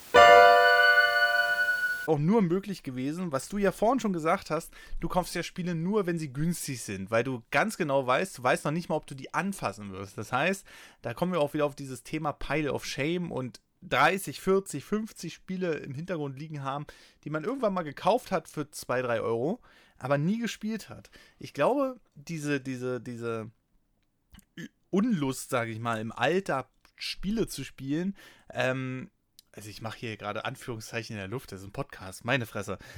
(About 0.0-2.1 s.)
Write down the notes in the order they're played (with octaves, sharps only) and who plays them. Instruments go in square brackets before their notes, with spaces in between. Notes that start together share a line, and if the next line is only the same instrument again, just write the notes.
[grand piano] B4 D5 F5 [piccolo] F#6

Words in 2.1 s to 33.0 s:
auch nur möglich gewesen, was du ja vorhin schon gesagt hast. Du kaufst ja Spiele nur, wenn sie günstig sind, weil du ganz genau weißt, du weißt noch nicht mal, ob du die anfassen wirst. Das heißt, da kommen wir auch wieder auf dieses Thema Pile of Shame und 30, 40, 50 Spiele im Hintergrund liegen haben, die man irgendwann mal gekauft hat für 2, 3 Euro, aber nie gespielt hat. Ich glaube, diese, diese, diese Unlust, sage ich mal, im Alter Spiele zu spielen, ähm, also ich mache hier gerade Anführungszeichen in der Luft, das ist ein Podcast, meine Fresse.